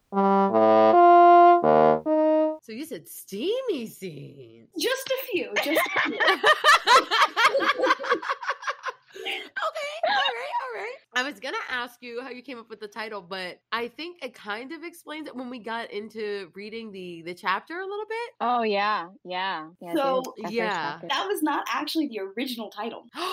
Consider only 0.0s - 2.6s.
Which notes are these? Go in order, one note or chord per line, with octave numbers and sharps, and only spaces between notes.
G3
A2
F4
D#2
D#4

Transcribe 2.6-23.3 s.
So you said steamy scenes. Just a few. Just a few. okay, all right, all right. I was gonna ask you how you came up with the title, but I think it kind of explains it when we got into reading the the chapter a little bit. Oh yeah, yeah. yeah So, dude, yeah. chapter. that was not actually the original title.